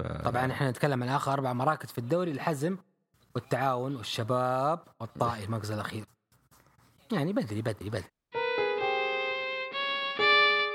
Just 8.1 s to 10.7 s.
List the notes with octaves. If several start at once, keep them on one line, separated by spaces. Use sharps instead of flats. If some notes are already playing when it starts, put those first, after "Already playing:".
A#4 B4
G#4
G4 C5
C#5
G#4 D5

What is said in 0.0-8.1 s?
طبعا إحنا نتكلم عن آخر أربع مراكز في الدوري الحزم والتعاون والشباب والطائي المركز الأخير. يعني بدري بدري بدري.